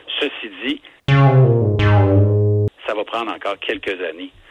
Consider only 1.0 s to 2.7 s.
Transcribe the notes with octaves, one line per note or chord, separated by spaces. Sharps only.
C#3
C3
A#2
G#2
G#2
G2
G#2